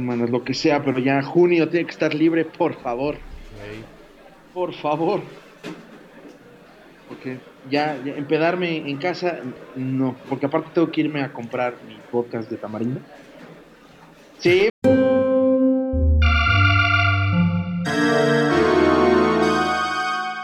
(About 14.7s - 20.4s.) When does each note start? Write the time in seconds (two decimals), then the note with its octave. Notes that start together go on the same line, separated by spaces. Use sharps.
14.84 C4
15.93 D#2
16.22 F5 D6 F6
16.47 G2
17.33 F3
17.85 D3 A#3 E5 G6 G#6 A#6
18.49 E2 A3 D#4 F4 F#4 C#6
19.41 F#5 C#6 D#6 G6